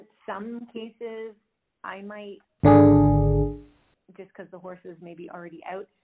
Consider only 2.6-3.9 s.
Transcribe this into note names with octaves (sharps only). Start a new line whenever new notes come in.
G#1 D3 D4 G#4